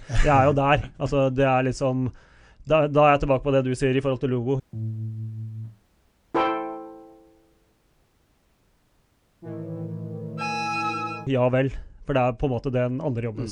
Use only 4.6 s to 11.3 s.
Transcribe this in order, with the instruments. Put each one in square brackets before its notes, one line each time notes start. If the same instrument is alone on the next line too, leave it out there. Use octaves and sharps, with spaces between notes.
[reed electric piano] A2
[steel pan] E4 A4 C5 G5
[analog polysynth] A2 D#3 E3
[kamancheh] G#5 E6